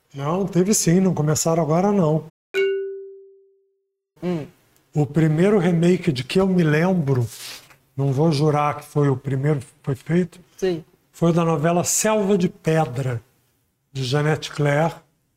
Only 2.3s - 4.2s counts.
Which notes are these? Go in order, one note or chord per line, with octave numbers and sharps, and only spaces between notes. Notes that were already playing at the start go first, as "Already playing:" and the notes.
G4 F#6 C#7 F7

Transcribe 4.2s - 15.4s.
Hum. O primeiro remake de que eu me lembro, não vou jurar que foi o primeiro que foi feito, Sim. foi da novela Selva de Pedra, de Jeanette Claire.